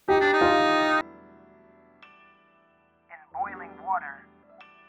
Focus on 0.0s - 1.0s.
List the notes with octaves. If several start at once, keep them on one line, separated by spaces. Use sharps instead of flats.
D#4 G4
D4
D#4
F4